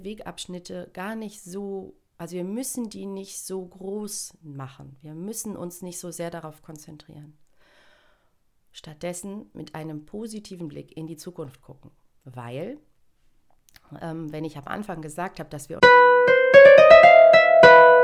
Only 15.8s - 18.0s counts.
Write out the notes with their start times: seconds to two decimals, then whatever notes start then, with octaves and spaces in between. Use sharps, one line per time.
15.83 B4
16.27 C5
16.54 C#5
16.65 D5
16.78 D#5
16.90 E5
17.03 F5
17.33 E5
17.63 B4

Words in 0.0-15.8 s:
Wegabschnitte gar nicht so, also wir müssen die nicht so groß machen. Wir müssen uns nicht so sehr darauf konzentrieren. Stattdessen mit einem positiven Blick in die Zukunft gucken, weil ähm, wenn ich am Anfang gesagt habe, dass wir